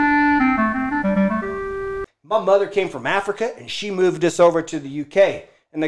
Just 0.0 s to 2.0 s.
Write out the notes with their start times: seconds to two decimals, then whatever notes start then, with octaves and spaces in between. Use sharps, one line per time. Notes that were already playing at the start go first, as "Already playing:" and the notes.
Already playing: D4
0.40 C4
0.58 A3
0.74 C4
0.91 D4
1.04 G3
1.16 G3
1.30 A3
1.42 G4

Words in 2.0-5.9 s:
"My mother came from Africa and she moved us over to the UK." And the